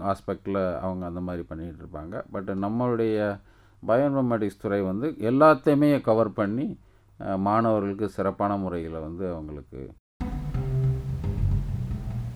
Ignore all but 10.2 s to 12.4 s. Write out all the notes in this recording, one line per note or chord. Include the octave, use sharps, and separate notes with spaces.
B3
D3
C3
C2
E2
G1
F#1
A2
B1
A2
A#2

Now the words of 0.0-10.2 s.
ஆஸ்பெக்டில் அவங்க அந்த மாதிரி பண்ணிகிட்டு இருப்பாங்க. பட் நம்மளுடைய பயோன்மெமேட்டிக்ஸ் துறை வந்து எல்லாத்தையுமே கவர் பண்ணி மாணவர்களுக்கு சிறப்பான முறையில் வந்து அவங்களுக்கு